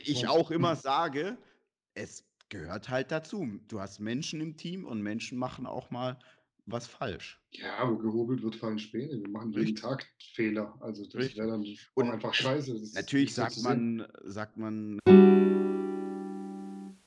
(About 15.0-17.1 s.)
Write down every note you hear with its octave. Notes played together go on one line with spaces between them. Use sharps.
G3 D4 E4 F#4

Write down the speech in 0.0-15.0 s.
ich auch immer sage, es gehört halt dazu. Du hast Menschen im Team und Menschen machen auch mal was falsch. Ja, wo gehobelt wird, fallen Späne. Wir machen jeden Tag Fehler. Also das wäre dann und einfach scheiße. natürlich sagt man, sagt man,